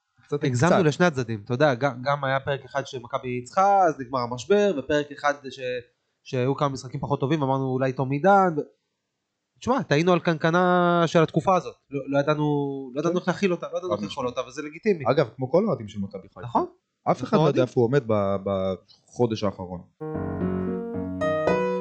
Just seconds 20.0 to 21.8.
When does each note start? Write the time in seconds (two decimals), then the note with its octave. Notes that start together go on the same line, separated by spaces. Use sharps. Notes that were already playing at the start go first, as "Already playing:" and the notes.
Already playing: D#3
20.14 F#1
20.41 F#3
20.67 A#3
20.94 F#2
21.21 D#3 D#5
21.47 F#3 B4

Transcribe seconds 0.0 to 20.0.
קצת הגזמנו קצת. לשני הצדדים, אתה יודע, גם, גם היה פרק אחד שמכבי ניצחה, אז נגמר המשבר, ופרק אחד ש, שהיו כמה משחקים פחות טובים, אמרנו אולי תום עידן. ו... תשמע, טעינו על קנקנה של התקופה הזאת, לא, לא ידענו, לא ידענו איך להכיל אותה, לא ידענו איך לאכול אותה, וזה לגיטימי. אגב, כמו כל האוהדים של מכבי חיפה. נכון? אף אחד לא יודע. איפה הוא עומד בחודש האחרון.